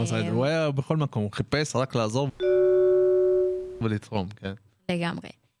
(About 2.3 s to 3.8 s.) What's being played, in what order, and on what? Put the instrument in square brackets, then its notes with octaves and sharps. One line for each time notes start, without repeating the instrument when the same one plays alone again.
[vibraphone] F#4 D5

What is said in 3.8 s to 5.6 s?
ולתרום, כן. לגמרי.